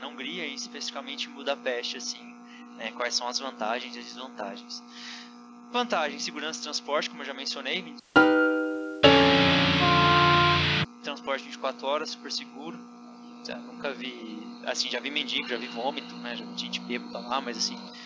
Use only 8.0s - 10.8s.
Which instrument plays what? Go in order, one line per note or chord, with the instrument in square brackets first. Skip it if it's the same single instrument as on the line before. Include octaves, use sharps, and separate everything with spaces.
[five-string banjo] D#4 G4 B4 [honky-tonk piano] F6
[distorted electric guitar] F2 D3 [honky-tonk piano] C#4 A4 F7
[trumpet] F4